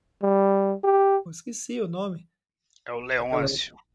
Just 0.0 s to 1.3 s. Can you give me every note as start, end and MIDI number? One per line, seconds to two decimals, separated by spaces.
0.23 0.75 55
0.84 1.17 67